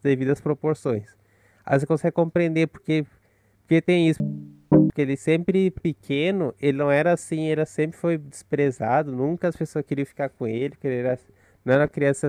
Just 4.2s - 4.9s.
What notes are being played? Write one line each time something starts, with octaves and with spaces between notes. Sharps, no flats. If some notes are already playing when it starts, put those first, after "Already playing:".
Already playing: D3 G#3 D4
D#3 G3 C4 D#4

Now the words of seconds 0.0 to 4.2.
devidas proporções. Aí você consegue compreender porque, porque tem isso,